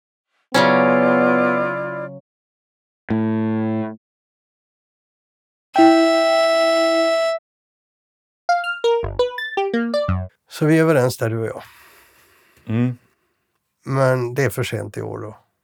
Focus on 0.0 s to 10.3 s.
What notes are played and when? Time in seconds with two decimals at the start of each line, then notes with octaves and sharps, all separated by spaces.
0.54 C#3 F#3 B3 C#4 E4 F4 D5
3.10 A2
5.76 E4 E5 G5
8.49 F5
8.64 F6
8.84 A#4
9.03 G1
9.19 B4
9.38 A6
9.57 G4
9.74 A#3
9.94 D5
10.08 F#2